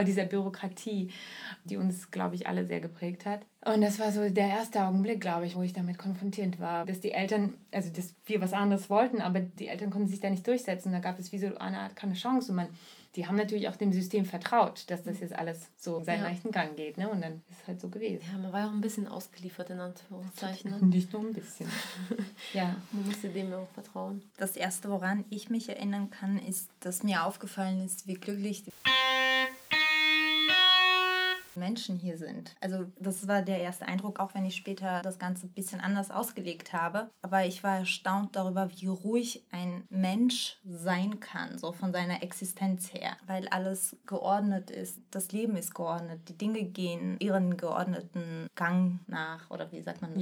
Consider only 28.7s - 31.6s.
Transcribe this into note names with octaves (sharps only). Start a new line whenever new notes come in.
C4
D#4
F#4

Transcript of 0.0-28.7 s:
dieser Bürokratie, die uns, glaube ich, alle sehr geprägt hat. Und das war so der erste Augenblick, glaube ich, wo ich damit konfrontiert war, dass die Eltern, also dass wir was anderes wollten, aber die Eltern konnten sich da nicht durchsetzen. Da gab es wie so eine Art keine Chance und man die haben natürlich auch dem System vertraut, dass das jetzt alles so seinen ja. leichten Gang geht. Ne? Und dann ist es halt so gewesen. Ja, man war ja auch ein bisschen ausgeliefert, in Anführungszeichen. Ne? Nicht nur ein bisschen. ja. Man musste dem ja auch vertrauen. Das Erste, woran ich mich erinnern kann, ist, dass mir aufgefallen ist, wie glücklich die